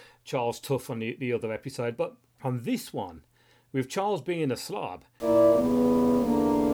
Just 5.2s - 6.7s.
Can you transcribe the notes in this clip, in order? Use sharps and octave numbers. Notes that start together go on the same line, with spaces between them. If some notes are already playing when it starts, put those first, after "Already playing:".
Already playing: A#2 A#3 E4 A#4 D5
E2 C#3 G3 B3
E2 D3 A#3